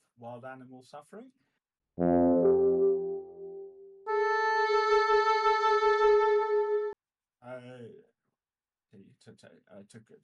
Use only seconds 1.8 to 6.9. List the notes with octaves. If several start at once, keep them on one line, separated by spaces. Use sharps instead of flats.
F2
G4
G#4 A4